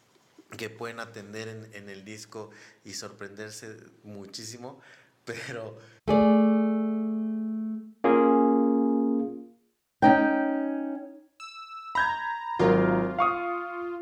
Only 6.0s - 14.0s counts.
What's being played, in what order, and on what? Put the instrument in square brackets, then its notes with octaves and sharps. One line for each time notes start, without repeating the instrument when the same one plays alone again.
[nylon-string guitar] A3 G#4 D5
[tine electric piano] A#3 C#4 F4 G#4
[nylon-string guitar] C#4 D#4 G5
[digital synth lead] E6
[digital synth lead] A#5 [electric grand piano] B5 G6 G#6
[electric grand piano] G#1 F#3 A#4 [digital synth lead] F4
[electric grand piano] F5 C#6 D#6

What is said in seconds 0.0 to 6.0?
que pueden atender en, el disco y sorprenderse muchísimo, pero